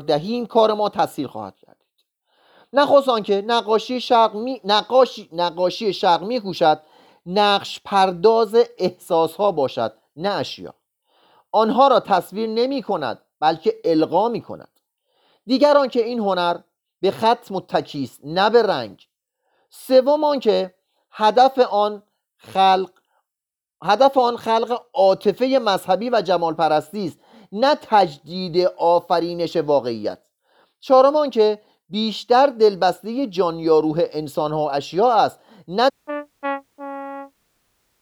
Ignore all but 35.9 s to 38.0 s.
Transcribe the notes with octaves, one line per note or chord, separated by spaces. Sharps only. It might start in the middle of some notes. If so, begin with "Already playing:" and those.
D4
C#4
C#4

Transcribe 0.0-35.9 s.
دهیم کار ما تاثیر خواهد کرد. نخواست آنکه نقاشی شرق می نقاشی نقاشی شرق می کوشد نقش پرداز احساس ها باشد نه اشیا. آنها را تصویر نمی کند بلکه القا می کند دیگر آنکه این هنر به خط متکی است نه به رنگ سوم آنکه هدف آن خلق هدف آن خلق عاطفه مذهبی و جمال پرستی است نه تجدید آفرینش واقعیت. چهارم آنکه بیشتر دلبسته جان یا روح انسان ها و اشیا است نه